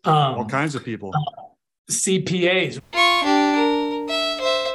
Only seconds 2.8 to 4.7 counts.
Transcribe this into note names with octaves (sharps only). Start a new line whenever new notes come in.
F4 C#6
D4 G4
A#4
E5
C5 E5